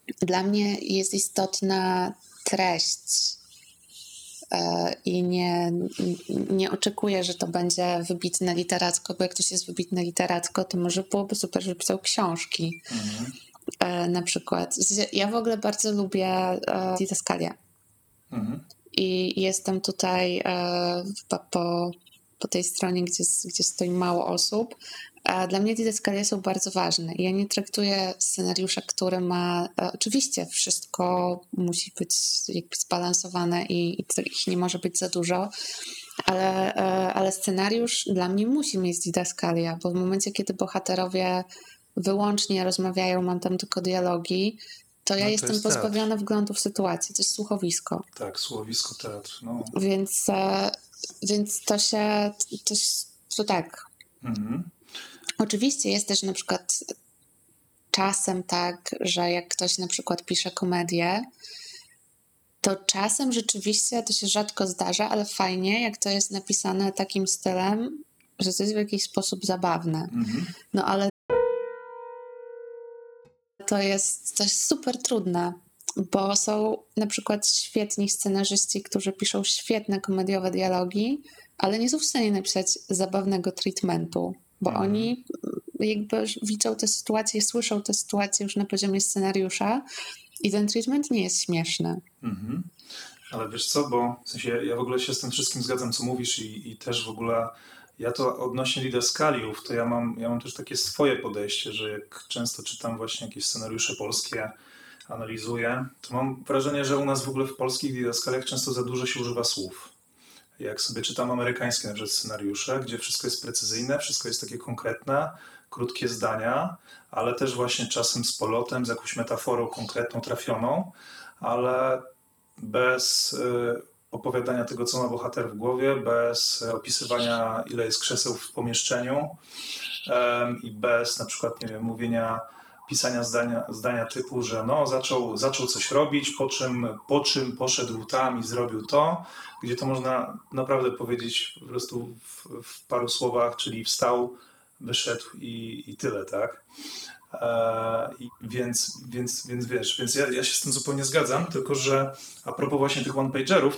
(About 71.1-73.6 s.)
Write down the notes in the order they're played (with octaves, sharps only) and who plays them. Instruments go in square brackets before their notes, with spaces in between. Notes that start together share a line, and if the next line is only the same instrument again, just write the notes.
[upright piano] A#4 B4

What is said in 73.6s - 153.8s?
to jest, jest super trudne bo są na przykład świetni scenarzyści, którzy piszą świetne komediowe dialogi, ale nie są w stanie napisać zabawnego treatmentu, bo mhm. oni jakby widzą tę sytuację, słyszą tę sytuację już na poziomie scenariusza i ten treatment nie jest śmieszny. Mhm. Ale wiesz co, bo w sensie ja w ogóle się z tym wszystkim zgadzam, co mówisz i, i też w ogóle ja to odnośnie didaskaliów, to ja mam, ja mam też takie swoje podejście, że jak często czytam właśnie jakieś scenariusze polskie, analizuję, to mam wrażenie, że u nas w ogóle w polskich didaskaliach często za dużo się używa słów. Jak sobie czytam amerykańskie na przykład scenariusze, gdzie wszystko jest precyzyjne, wszystko jest takie konkretne, krótkie zdania, ale też właśnie czasem z polotem, z jakąś metaforą konkretną, trafioną, ale bez y, opowiadania tego, co ma bohater w głowie, bez opisywania, ile jest krzeseł w pomieszczeniu i bez na przykład, nie wiem, mówienia pisania zdania, zdania typu, że no, zaczął, zaczął coś robić, po czym, po czym poszedł tam i zrobił to, gdzie to można naprawdę powiedzieć po prostu w, w paru słowach, czyli wstał, wyszedł i, i tyle, tak? E, więc, więc, więc wiesz, więc ja, ja się z tym zupełnie zgadzam, tylko że a propos właśnie tych one-pagerów,